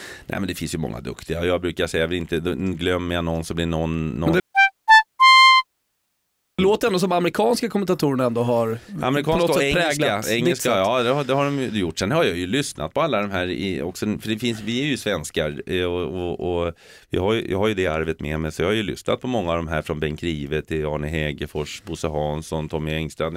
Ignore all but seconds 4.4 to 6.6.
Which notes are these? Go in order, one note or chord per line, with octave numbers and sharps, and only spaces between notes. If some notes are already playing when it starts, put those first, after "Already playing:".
G5
A5
C6